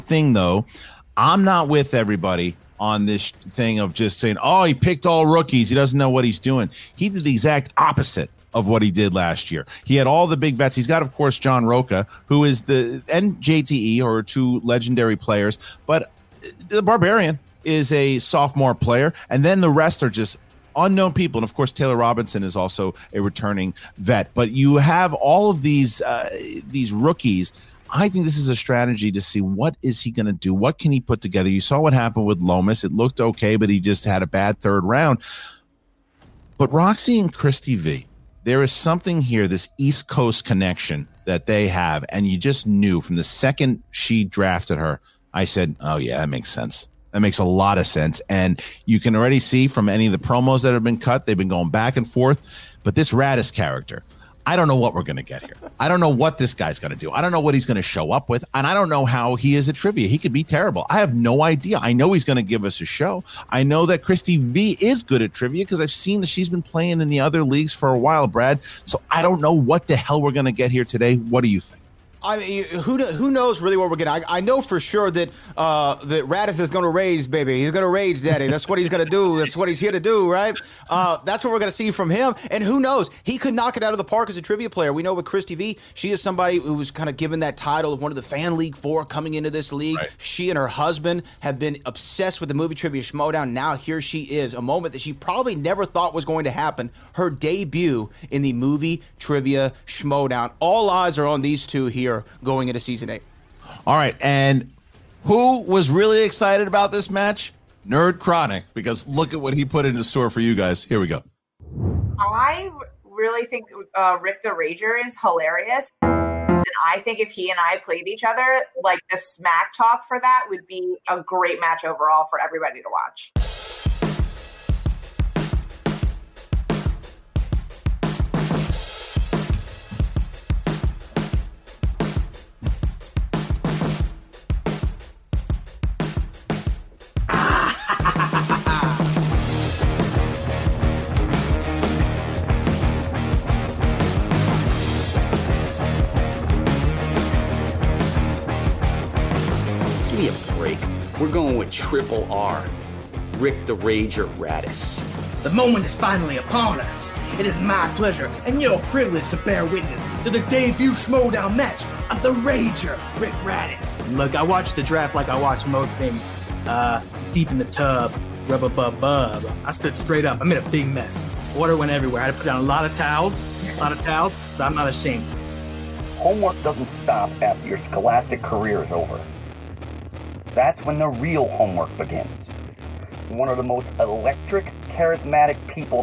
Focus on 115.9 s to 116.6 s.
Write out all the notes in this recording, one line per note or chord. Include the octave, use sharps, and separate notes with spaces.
E2
F3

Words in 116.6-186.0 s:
And I think if he and I played each other, like the smack talk for that would be a great match overall for everybody to watch. Triple R, Rick the Rager Radis. The moment is finally upon us. It is my pleasure and your privilege to bear witness to the debut Schmoedown match of the Rager, Rick Radis. Look, I watched the draft like I watch most things. Uh, deep in the tub, rub a bub bub. I stood straight up. I made a big mess. Water went everywhere. I had to put down a lot of towels, a lot of towels, but I'm not ashamed. Homework doesn't stop after your scholastic career is over. That's when the real homework begins. One of the most electric, charismatic people